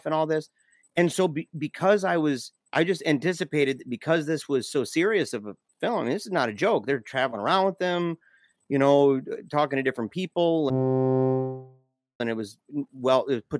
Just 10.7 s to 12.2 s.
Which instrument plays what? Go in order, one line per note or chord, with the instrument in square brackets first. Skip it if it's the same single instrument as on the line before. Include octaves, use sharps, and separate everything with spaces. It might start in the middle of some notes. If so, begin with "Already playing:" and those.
Already playing: [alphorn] C3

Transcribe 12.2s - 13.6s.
and it was well it was put